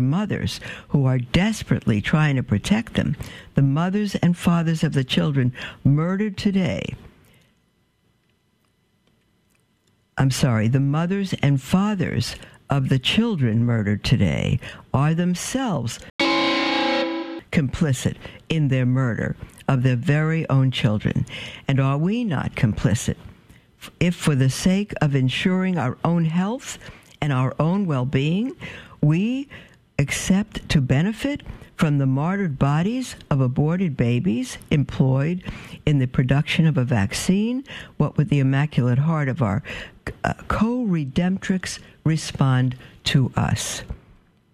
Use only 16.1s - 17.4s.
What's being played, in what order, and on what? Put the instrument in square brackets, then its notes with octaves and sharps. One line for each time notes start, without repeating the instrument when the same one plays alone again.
[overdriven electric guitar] C#4 C5 [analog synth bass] E4